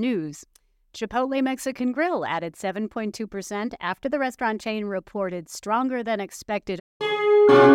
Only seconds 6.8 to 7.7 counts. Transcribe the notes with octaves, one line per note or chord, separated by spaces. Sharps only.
G#4
B2 C#4 F4 F#4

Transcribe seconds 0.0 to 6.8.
news. Chipotle Mexican Grill added 7.2% after the restaurant chain reported stronger than expected